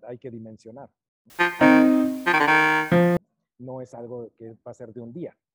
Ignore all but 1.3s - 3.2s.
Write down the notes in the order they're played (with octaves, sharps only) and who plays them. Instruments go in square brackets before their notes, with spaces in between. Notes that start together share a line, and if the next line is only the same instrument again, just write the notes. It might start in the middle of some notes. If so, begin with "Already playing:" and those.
[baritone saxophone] F3
[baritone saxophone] D#3 [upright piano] C4 D#4
[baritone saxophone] F3
D#3
D3
D#3
[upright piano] F3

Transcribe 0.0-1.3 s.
hay que dimensionar.